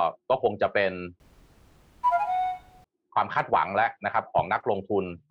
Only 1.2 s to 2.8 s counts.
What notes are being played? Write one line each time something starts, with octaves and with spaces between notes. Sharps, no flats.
B5
F5
G#5
F#5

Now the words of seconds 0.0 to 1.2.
ก็คงจะเป็น